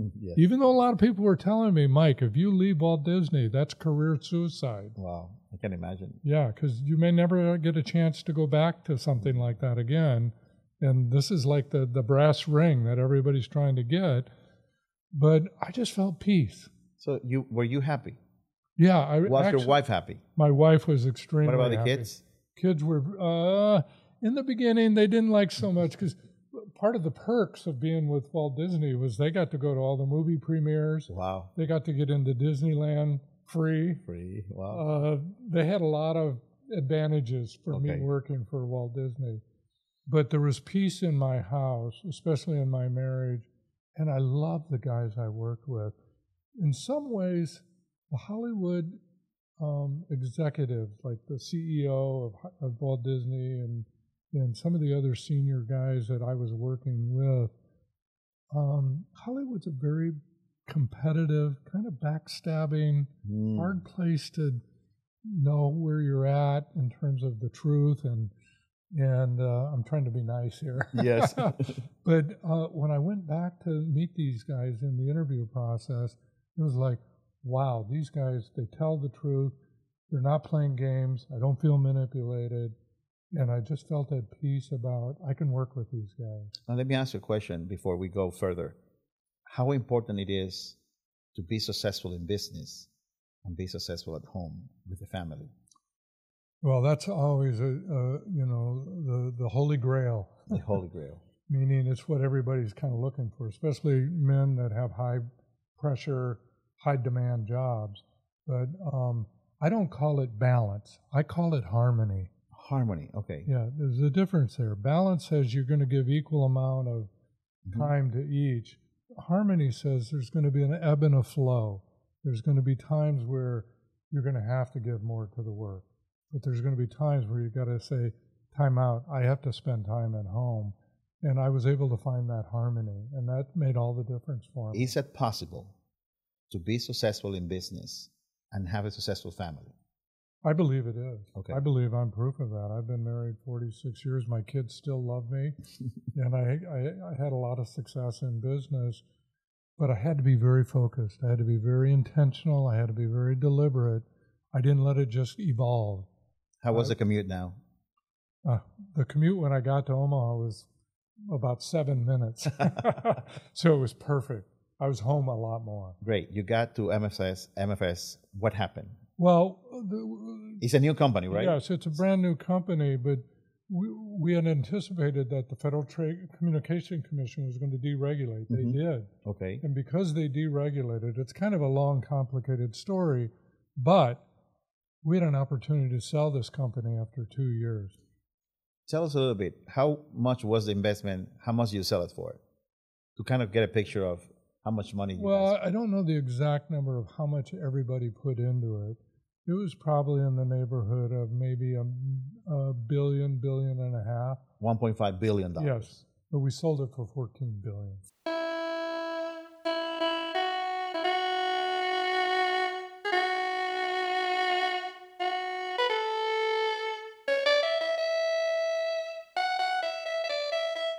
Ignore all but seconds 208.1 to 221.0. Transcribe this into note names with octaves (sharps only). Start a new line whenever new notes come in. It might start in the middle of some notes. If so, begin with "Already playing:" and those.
E4
E4
E4
F#4
E4
F#4
G#4
F#4
F#4
B4
A4
C#5
D5
E5
E5
E5
F#5
F#5
E5
E5
E5
D5
E5
E5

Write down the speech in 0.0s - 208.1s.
yes. even though a lot of people were telling me, Mike, if you leave Walt Disney, that's career suicide. Wow. I can't imagine. Yeah, because you may never get a chance to go back to something like that again. And this is like the, the brass ring that everybody's trying to get. But I just felt peace. So you were you happy? Yeah, I Was actually, your wife happy? My wife was extremely. What about the happy. kids? Kids were uh, in the beginning. They didn't like so much because part of the perks of being with Walt Disney was they got to go to all the movie premieres. Wow. They got to get into Disneyland free. Free. Wow. Uh, they had a lot of advantages for Okay. me working for Walt Disney. But there was peace in my house, especially in my marriage, and I love the guys I worked with. In some ways, the Hollywood um, executives, like the CEO of, of Walt Disney and, and some of the other senior guys that I was working with, um, Hollywood's a very competitive, kind of backstabbing, Mm. hard place to know where you're at in terms of the truth and and uh, I'm trying to be nice here. Yes. but uh, when I went back to meet these guys in the interview process, it was like, wow, these guys they tell the truth. They're not playing games. I don't feel manipulated, and I just felt at peace about I can work with these guys. Now let me ask you a question before we go further. How important it is to be successful in business and be successful at home with the family? Well, that's always a, a you know the the holy grail. The holy grail. meaning it's what everybody's kind of looking for, especially men that have high pressure, high demand jobs. But um, I don't call it balance. I call it harmony. Harmony. Okay. Yeah, there's a difference there. Balance says you're going to give equal amount of Mhm. time to each. Harmony says there's going to be an ebb and a flow. There's going to be times where you're going to have to give more to the work, but there's going to be times where you got to say, "Time out. I have to spend time at home." And I was able to find that harmony, and that made all the difference for me. Is it possible to be successful in business and have a successful family? I believe it is. Okay. I believe I'm proof of that. I've been married 46 years. My kids still love me. and I, I, I had a lot of success in business, but I had to be very focused. I had to be very intentional. I had to be very deliberate. I didn't let it just evolve. How was Uh, the commute now? Uh, the commute when I got to Omaha was about seven minutes. so it was perfect. I was home a lot more. Great. You got to MFS. MFS. What happened? Well, the, It's a new company, right? Yes, it's a brand new company, but we, we had anticipated that the Federal Trade Communication Commission was going to deregulate. They Mhm. did. Okay. And because they deregulated, it's kind of a long, complicated story, but we had an opportunity to sell this company after two years. Tell us a little bit. How much was the investment? How much did you sell it for? To kind of get a picture of how much money you Well. I don't know the exact number of how much everybody put into it. It was probably in the neighborhood of maybe a, a billion, billion and a half. $1.5 billion. Yes, but we sold it for 14 billion.